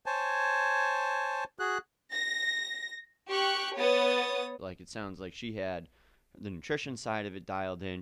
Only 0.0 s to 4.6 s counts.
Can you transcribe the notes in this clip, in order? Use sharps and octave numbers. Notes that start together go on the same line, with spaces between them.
C5 C#5 G#5 A5
F#4 G#4 F#6
A#6
G4 C#6 F#6
B3 C#5 D#6 A6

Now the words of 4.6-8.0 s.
Like it sounds like she had the nutrition side of it dialed in.